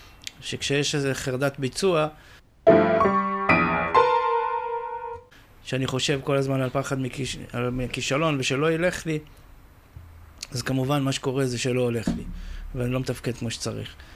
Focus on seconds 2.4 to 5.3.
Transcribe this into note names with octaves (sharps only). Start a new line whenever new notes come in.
G2 F3 A3 E4
G3 C#6
A#1 E2 D#6 B6 D7 D#7
A#4 B4 A5 C6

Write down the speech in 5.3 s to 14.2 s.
שאני חושב כל הזמן על פחד מכיש... על מכישלון ושלא ילך לי, אז כמובן מה שקורה זה שלא הולך לי, ואני לא מתפקד כמו שצריך.